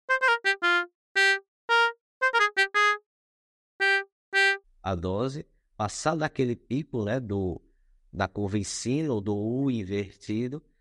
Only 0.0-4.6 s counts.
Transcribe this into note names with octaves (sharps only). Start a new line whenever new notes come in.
C5
C5
A#4
G4
F4
G4
A#4
C5
A#4
G#4
G4
G#4
G4
G4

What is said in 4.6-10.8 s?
a dose, passar daquele pico né, do, da curva em cima ou do U invertido,